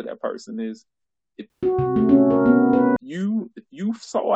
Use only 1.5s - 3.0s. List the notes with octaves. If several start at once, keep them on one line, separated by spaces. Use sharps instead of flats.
F#4
C3
A3
C#4
A#4
B3
B4